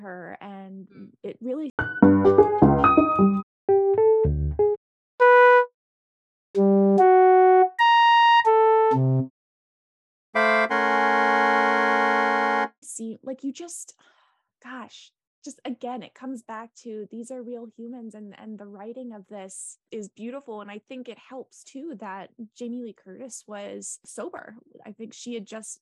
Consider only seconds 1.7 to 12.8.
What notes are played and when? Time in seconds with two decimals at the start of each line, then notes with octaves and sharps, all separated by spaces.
1.79 F#6
2.03 G2
2.25 G4
2.38 G#4
2.62 C#2
2.84 D#6
2.97 D#4
3.19 G3
3.69 G4
3.98 A4
4.25 D2
4.59 G#4
5.21 B4
6.57 G3
6.99 F#4
7.79 A#5
8.45 A4
8.93 C3
10.35 A3 C5 E5 F5 B5 D6
10.70 A3 C#4 A#4 F#5 G#5 C6